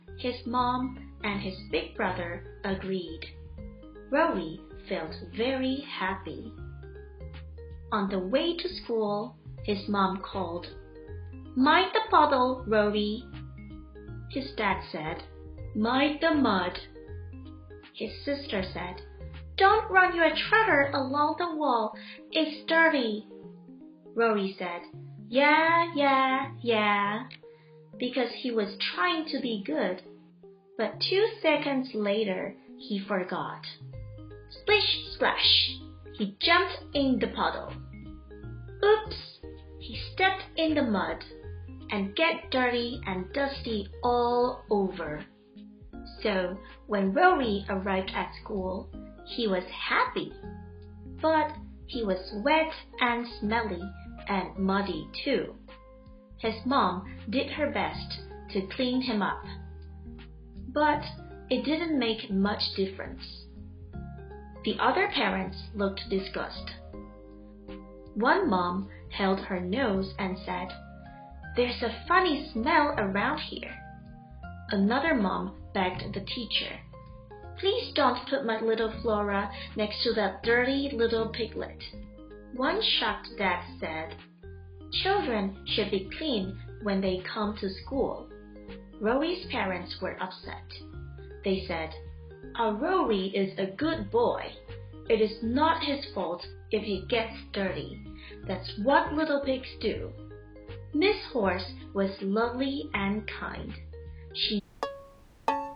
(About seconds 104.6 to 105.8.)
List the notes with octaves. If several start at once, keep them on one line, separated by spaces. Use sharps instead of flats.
C#5
C#4 A5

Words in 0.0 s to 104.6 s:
his mom, and his big brother agreed. Rory felt very happy. On the way to school, his mom called, Mind the puddle, Rory. His dad said, Mind the mud. His sister said, Don't run your trotter along the wall. It's dirty. Rory said, Yeah, yeah, yeah, because he was trying to be good. But two seconds later, he forgot. Splish, splash! He jumped in the puddle. Oops! He stepped in the mud and get dirty and dusty all over. So when Rory arrived at school, he was happy. But he was wet and smelly and muddy too. His mom did her best to clean him up. But it didn't make much difference. The other parents looked disgusted. One mom held her nose and said, There's a funny smell around here. Another mom begged the teacher, Please don't put my little Flora next to that dirty little piglet. One shocked dad said, Children should be clean when they come to school. Rory's parents were upset. They said, Our Rory is a good boy. It is not his fault if he gets dirty. That's what little pigs do. Miss Horse was lovely and kind. She